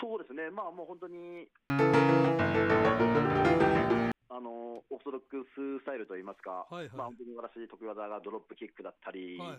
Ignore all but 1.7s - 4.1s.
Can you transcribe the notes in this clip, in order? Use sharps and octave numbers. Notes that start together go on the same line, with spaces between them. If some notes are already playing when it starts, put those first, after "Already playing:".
Already playing: C#3
E3 A4
C#3 A#4
E3
E3
G1
E3 A4
A#1 A4
A#1 C#5
A#2 A#4
D3 A#4
G4
F1
G4
E3 F4
C#2 G4
A#1
A#2